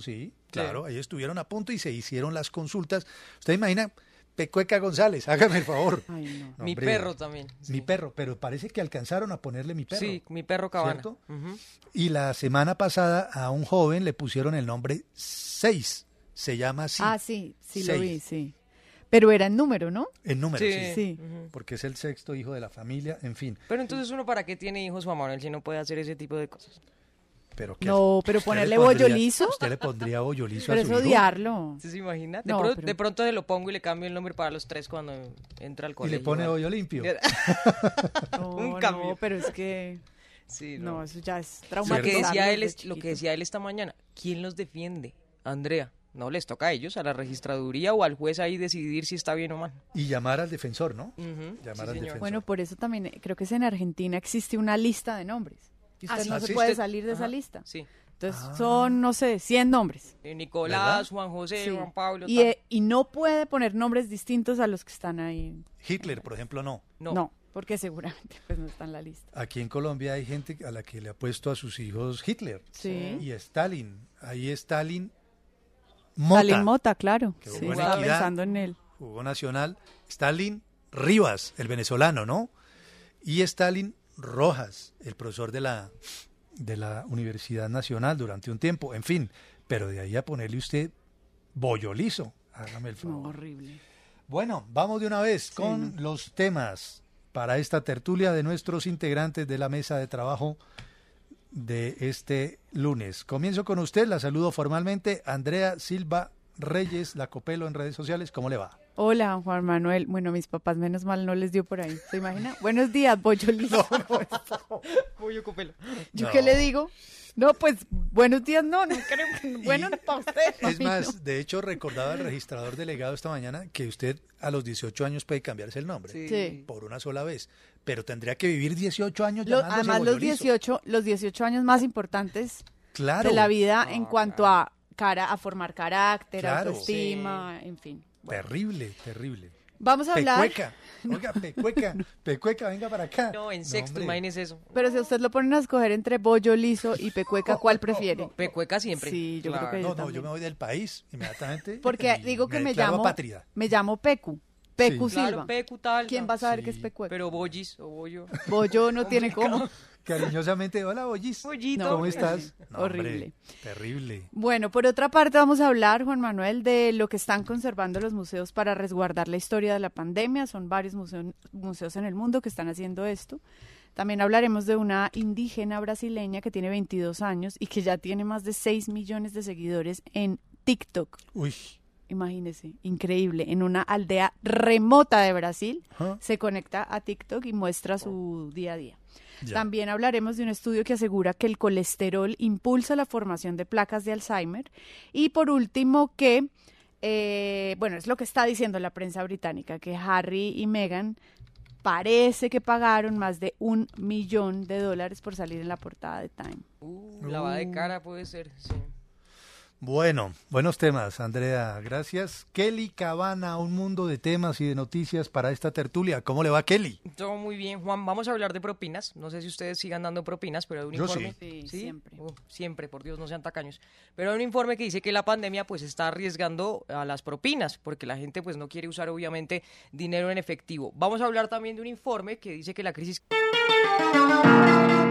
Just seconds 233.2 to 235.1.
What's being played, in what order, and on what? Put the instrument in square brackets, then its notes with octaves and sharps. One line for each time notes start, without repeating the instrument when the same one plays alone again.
[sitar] A4
A#4
A4
G4
D#4
C#4
D4
[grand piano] C#3 F3 A#3 [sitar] D#4
[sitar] F4
E4
E4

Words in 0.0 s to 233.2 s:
sí, claro, ahí estuvieron a punto y se hicieron las consultas. ¿Usted imagina? Pecueca González, hágame el favor. Ay, no. No, mi hombre, perro también. sí. Mi perro, pero parece que alcanzaron a ponerle mi perro. Sí, mi perro cabana. Y la semana pasada a un joven le pusieron el nombre 6. Se llama así. Ah, sí, sí lo Seis. vi, sí. Pero era en número, ¿no? En número, Sí. sí. Sí. Porque es el sexto hijo de la familia, en fin. Pero entonces uno para qué tiene hijos Juan Manuel si no puede hacer ese tipo de cosas. Pero ¿qué? No, pero ¿Usted le ponerle bollo liso. ¿Usted le pondría bollo liso Pero a es su hijo? odiarlo. ¿Usted se imagina? De, No, pro- pero- de pronto se lo pongo y le cambio el nombre para los tres cuando entra al Y colegio. le pone bollo limpio. No, Un no, cambio. pero es que Sí, no, no. eso ya es Lo traumatizarlo que, decía él desde es, lo que decía él esta mañana, ¿quién los defiende? Andrea, no les toca a ellos, a la registraduría o al juez ahí decidir si está bien o mal. Y llamar al defensor, ¿no? Llamar sí, al señor. defensor. Bueno, por eso también eh, creo que es en Argentina existe una lista de nombres. Usted Ah, no ¿Ah, se puede Usted- salir de esa lista. Sí. Entonces Ah. son, no sé, 100 nombres. Eh, Nicolás, ¿Verdad? Juan José, Sí. Juan Pablo. Y, tal. eh, y no puede poner nombres distintos a los que están ahí. Hitler, por ejemplo, no. no. No, porque seguramente pues no está en la lista. Aquí en Colombia hay gente a la que le ha puesto a sus hijos Hitler. Sí. Y Stalin. Ahí Stalin Mota. Stalin Mota, claro. Que Sí, estaba Equidad. pensando en él. Jugó nacional. Stalin Rivas, el venezolano, ¿no? Y Stalin Rojas, el profesor de la, de la Universidad Nacional durante un tiempo. En fin, pero de ahí a ponerle usted bollo liso. Hágame el No, favor. horrible. Bueno, vamos de una vez con los temas para esta tertulia de nuestros integrantes de la mesa de trabajo de este lunes. Comienzo con usted, la saludo formalmente, Andrea Silva Reyes, la Copelo en redes sociales, ¿cómo le va? Hola, Juan Manuel. Bueno, mis papás menos mal no les dio por ahí. ¿Se imagina? Buenos días, bollo liso. Pollo copelo. ¿Yo No. qué le digo? No, pues buenos días, no, no creo que bueno para usted. Es más, no. de hecho recordaba el registrador delegado esta mañana que usted a los 18 años puede cambiarse el nombre. Sí. Por una sola vez, pero tendría que vivir 18 años Lo- además, los bollo liso. 18, los 18 años más importantes Claro. de la vida en cuanto a cara, a formar carácter, Claro. autoestima, en fin. Terrible, terrible. Vamos a hablar. Pecueca. Oiga, pecueca. Pecueca, venga para acá. No, en sexto, hombre. imagínese eso. Pero si a usted lo ponen a escoger entre bollo liso y pecueca, ¿cuál prefiere? Pecueca siempre. Sí, yo creo que No, yo no, también. yo me voy del país inmediatamente. Porque digo que me, declaro llamo apátrida. me llamo Pecu, Pecu Sí. Silva. Claro, Pecu tal. ¿Quién no. va a saber Sí. qué es pecueca? Pero bollis o bollo. Bollo no tiene cómo. Cariñosamente, hola, Bollis. Bollito. ¿Cómo No, estás? No, hombre, horrible. terrible. Bueno, por otra parte vamos a hablar, Juan Manuel, de lo que están conservando los museos para resguardar la historia de la pandemia. Son varios museo- museos en el mundo que están haciendo esto. También hablaremos de una indígena brasileña que tiene 22 años y que ya tiene más de 6 millones de seguidores en TikTok. Uy, Imagínese, increíble. En una aldea remota de Brasil se conecta a TikTok y muestra su día a día. Ya. También hablaremos de un estudio que asegura que el colesterol impulsa la formación de placas de Alzheimer. Y por último, que, eh, bueno, es lo que está diciendo la prensa británica, que Harry y Meghan parece que pagaron más de un millón de dólares por salir en la portada de Time. Uh, lavada de cara puede ser, sí. Bueno, buenos temas, Andrea, gracias. Kelly Cabana, un mundo de temas y de noticias para esta tertulia. ¿Cómo le va, Kelly? Todo muy bien, Juan. Vamos a hablar de propinas. No sé si ustedes sigan dando propinas, pero hay un Yo informe. sí. Sí, siempre. Uh, siempre, por Dios, no sean tacaños. Pero hay un informe que dice que la pandemia pues está arriesgando a las propinas, porque la gente pues no quiere usar obviamente dinero en efectivo. Vamos a hablar también de un informe que dice que la crisis